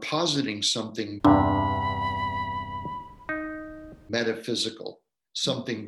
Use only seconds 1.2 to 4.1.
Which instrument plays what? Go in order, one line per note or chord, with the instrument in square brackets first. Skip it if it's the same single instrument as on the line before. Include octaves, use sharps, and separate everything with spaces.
[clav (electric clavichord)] E2 G2 C3 [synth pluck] D4 [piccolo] B5
[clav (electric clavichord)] D#4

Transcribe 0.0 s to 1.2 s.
positing something